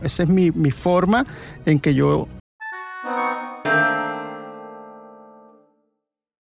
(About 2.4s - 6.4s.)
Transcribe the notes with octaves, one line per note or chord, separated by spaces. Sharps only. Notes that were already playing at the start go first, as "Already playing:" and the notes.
A5
F#4
B3 C4 D#4
C#6
D#3 A3 A#3 C4 D4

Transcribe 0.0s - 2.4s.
Esa es mi, mi forma en que yo